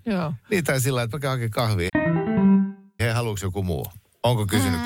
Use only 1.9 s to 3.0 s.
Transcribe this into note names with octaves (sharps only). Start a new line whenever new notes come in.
D#4
E3
G4
A3
G3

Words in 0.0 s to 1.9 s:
Joo. niin. tai sillä että mä hakemaan kahvia.